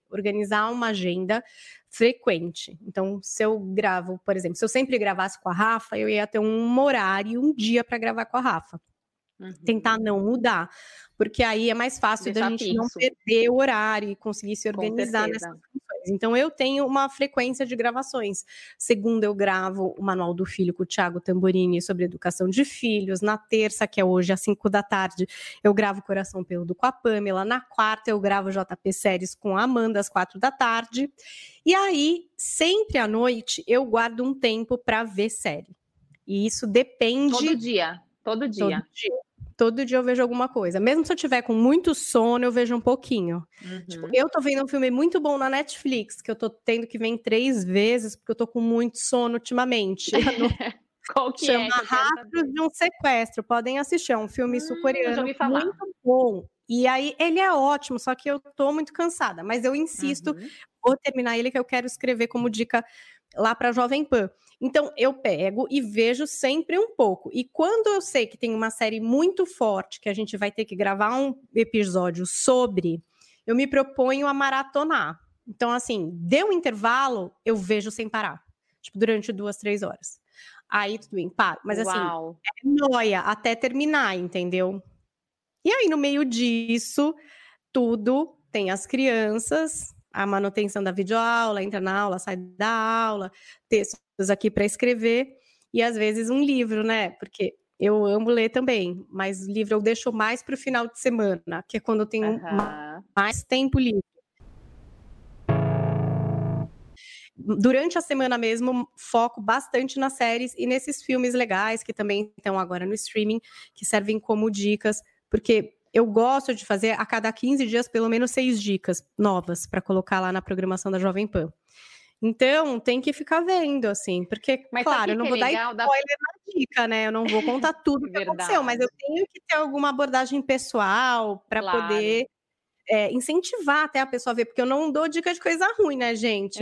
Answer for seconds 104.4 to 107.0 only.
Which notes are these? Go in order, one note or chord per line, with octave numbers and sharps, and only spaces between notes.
A2 C#3 E3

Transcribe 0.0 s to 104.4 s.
Organizar uma agenda frequente. Então, se eu gravo, por exemplo, se eu sempre gravasse com a Rafa, eu ia ter um horário, um dia para gravar com a Rafa. Uhum. Tentar não mudar, porque aí é mais fácil Deixar da gente fixo. não perder o horário e conseguir se organizar nessas funções. Então eu tenho uma frequência de gravações. Segunda eu gravo o Manual do Filho com o Thiago Tamborini sobre educação de filhos. Na terça, que é hoje às 5 da tarde, eu gravo Coração Peludo com a Pamela. Na quarta eu gravo JP Séries com a Amanda às quatro da tarde. E aí, sempre à noite, eu guardo um tempo para ver série. E isso depende. Todo dia. Todo dia. Todo dia. Todo dia eu vejo alguma coisa. Mesmo se eu tiver com muito sono, eu vejo um pouquinho. Uhum. Tipo, eu tô vendo um filme muito bom na Netflix, que eu tô tendo que ver em três vezes, porque eu tô com muito sono ultimamente. Qual que Chama é? Rastros de um Sequestro. Podem assistir, é um filme Hum, sul-coreano muito bom. E aí, ele é ótimo, só que eu tô muito cansada. Mas eu insisto, Uhum. vou terminar ele, que eu quero escrever como dica lá para Jovem Pan. Então, eu pego e vejo sempre um pouco. E quando eu sei que tem uma série muito forte, que a gente vai ter que gravar um episódio sobre, eu me proponho a maratonar. Então, assim, deu um intervalo, eu vejo sem parar. Tipo, durante duas, três horas. Aí, tudo bem, paro. Mas, assim, Uau. é noia até terminar, entendeu? E aí, no meio disso, tudo tem as crianças, a manutenção da videoaula, entra na aula, sai da aula, textos aqui para escrever, e às vezes um livro, né? Porque eu amo ler também, mas livro eu deixo mais para o final de semana, que é quando eu tenho Aham. mais tempo livre.